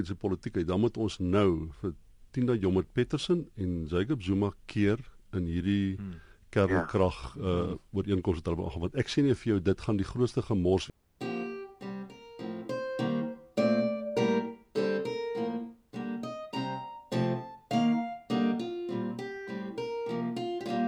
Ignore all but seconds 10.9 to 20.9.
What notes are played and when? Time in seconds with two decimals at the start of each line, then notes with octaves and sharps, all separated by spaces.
11.21 D3 F3 A#3 G4
11.81 C3 G3 C4
12.10 A#4
12.39 A2 F3 C4
12.69 C5
12.99 D#3 G3 A#3
13.57 A#2 A3 C4 D5
14.17 A2 G3 A#3 A#4
14.75 D3 G3 C4 A4
15.05 A#4
15.35 A2 F3 A#3
15.93 D3 G3 A#3
16.23 D#5
16.53 C3 G3 C4 A#5
17.12 C3 F3 A3 C4 A5
17.71 D#3 A#3 F5
18.30 D3 G3 A#3 D#5
18.59 F4
18.89 A#2 G3 C4
19.19 G4
19.48 A2 G3 C4
19.78 A#4
20.06 C3 F3 A#3
20.36 F4
20.61 G4
20.66 A#2 G3 A#3 F4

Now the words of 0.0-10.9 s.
in sy politiek uit, dan moet ons nou vir Tina Jommert Petersen en Jacob Zuma keer in hierdie hmm kernkrag ja. uh ooreenkomste wat hulle want ek sê nie vir jou dit gaan die grootste gemors